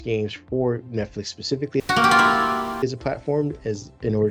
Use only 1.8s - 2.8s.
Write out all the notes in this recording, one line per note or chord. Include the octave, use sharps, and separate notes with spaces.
F#4
A#3
G4
F4
E4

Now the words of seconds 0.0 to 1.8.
games for Netflix specifically